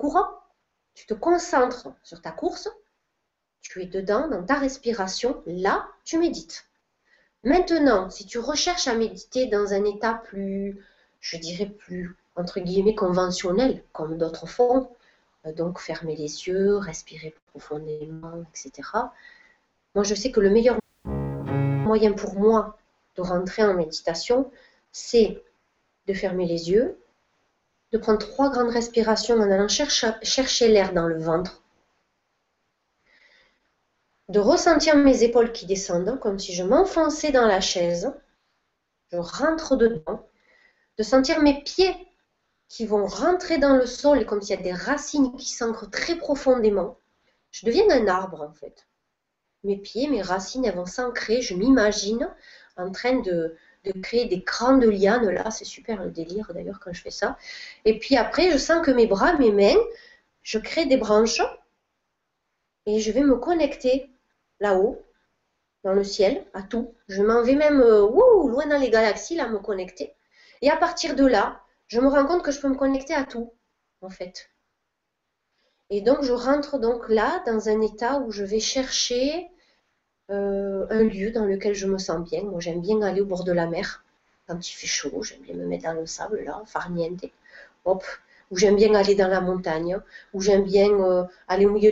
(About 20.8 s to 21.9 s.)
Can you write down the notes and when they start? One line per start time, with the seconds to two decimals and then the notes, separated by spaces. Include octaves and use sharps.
21.05 C#2
21.44 A2 C#3